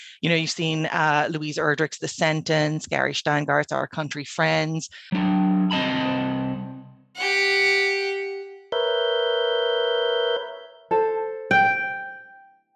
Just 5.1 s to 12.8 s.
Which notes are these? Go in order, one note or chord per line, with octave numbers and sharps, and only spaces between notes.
F#3 D4
C2 C4 D#5 A5 B5
G4 F#5
A#4 B4 C#5 E5 G6
A4 C5
G5